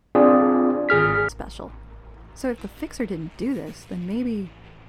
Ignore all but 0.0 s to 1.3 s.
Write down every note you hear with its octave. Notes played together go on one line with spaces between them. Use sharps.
C4 D4 F4 G#4 D5
G#1 G#4 F6 B6